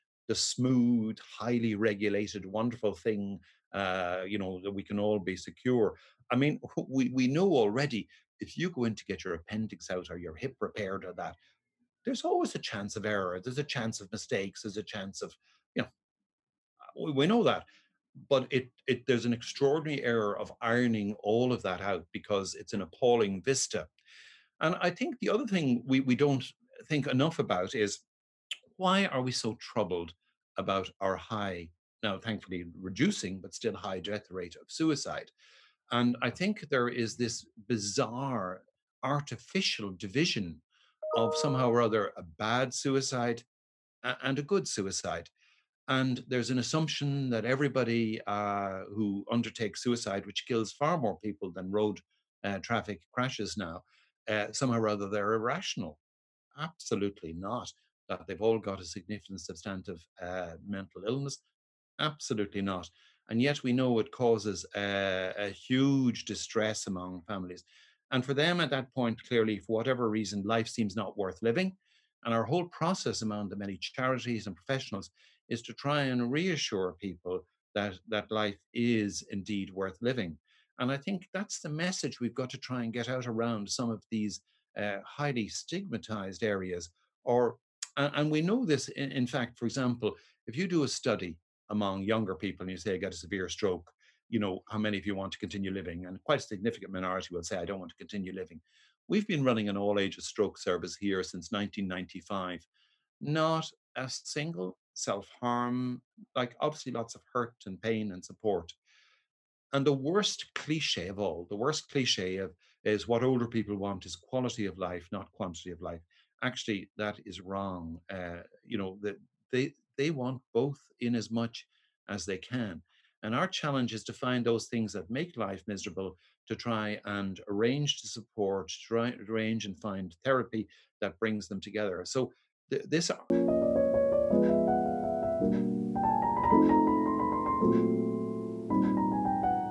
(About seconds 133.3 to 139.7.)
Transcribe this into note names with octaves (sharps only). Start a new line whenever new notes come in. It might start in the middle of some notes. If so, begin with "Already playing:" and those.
Already playing: F3 A#3 C#4
D#5
D5
C#5
C#5
D5
F3 G#3 B3 D#5
E5
F#5
F5
E5
E5
B2 G3 A#3 D4
G5
A5
G#5
A#5
B5
A#5
F3 A3 C4 D#4 B5
A#5
B5
C6
B5
C6
C6
A#2 F#3 A3 C4
A#2 G3 C4 D#4 B5
B5
A#5
G#5
G5
F#5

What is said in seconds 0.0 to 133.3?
the smooth, highly regulated, wonderful thing, uh, you know, that we can all be secure. I mean, we, we know already if you go in to get your appendix out or your hip repaired or that, there's always a chance of error. There's a chance of mistakes. There's a chance of, you know, we know that. But it, it there's an extraordinary error of ironing all of that out because it's an appalling vista. And I think the other thing we, we don't think enough about is why are we so troubled about our high, now thankfully reducing, but still high death rate of suicide? And I think there is this bizarre artificial division of somehow or other a bad suicide and a good suicide. And there's an assumption that everybody uh, who undertakes suicide, which kills far more people than road uh, traffic crashes now, uh, somehow or other they're irrational. Absolutely not. That they've all got a significant substantive uh, mental illness. Absolutely not. And yet we know it causes a huge distress among families. And for them at that point, clearly, for whatever reason, life seems not worth living. And our whole process among the many charities and professionals is to try and reassure people that, that life is indeed worth living. And I think that's the message we've got to try and get out around some of these uh, highly stigmatized areas. Or, and we know this, in, in fact, for example, if you do a study among younger people and you say, I get a severe stroke, you know, how many of you want to continue living? And quite a significant minority will say, I don't want to continue living. We've been running an all ages stroke service here since 1995. Not a single self harm, like obviously lots of hurt and pain and support. And the worst cliche of all, the worst cliche of is what older people want is quality of life, not quantity of life. Actually, that is wrong. Uh, you know, that they they want both in as much as they can. And our challenge is to find those things that make life miserable to try and arrange to support, try, arrange and find therapy that brings them together. So th- this